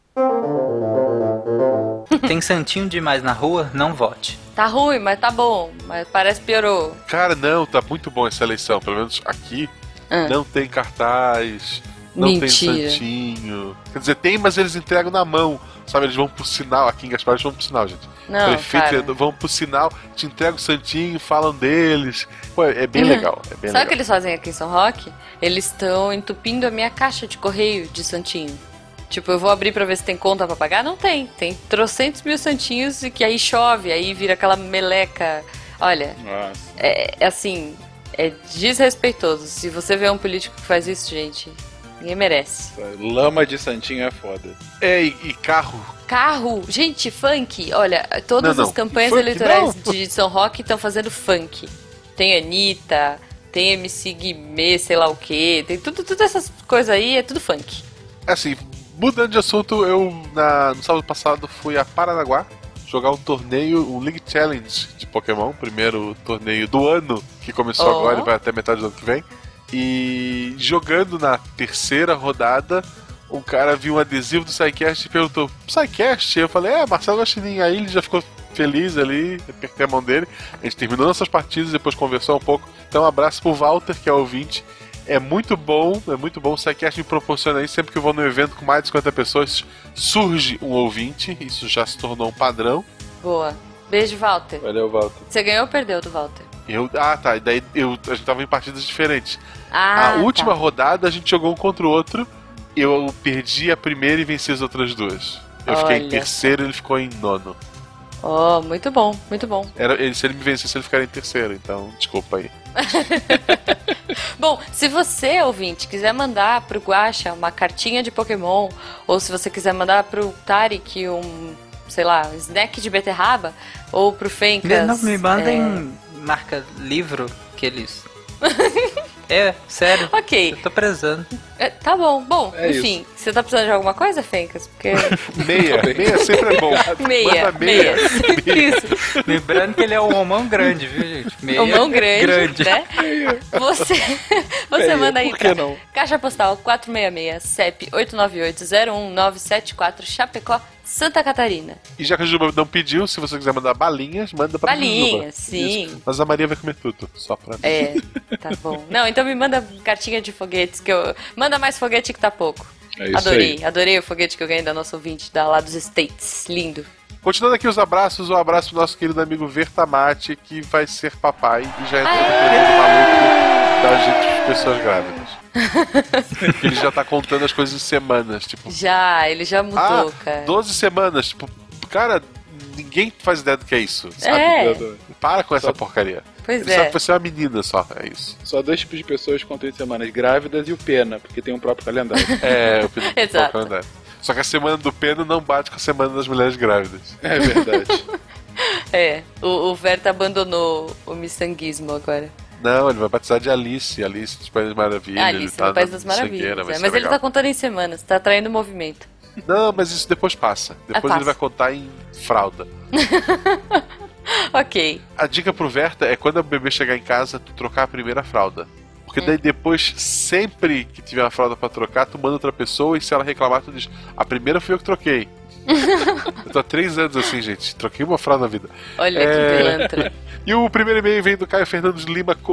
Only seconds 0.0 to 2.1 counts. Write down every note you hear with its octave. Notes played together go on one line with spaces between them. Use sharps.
C4
A#3
D3
C3
A#2
A2
C3
A#2
A2
A#2
C3
A2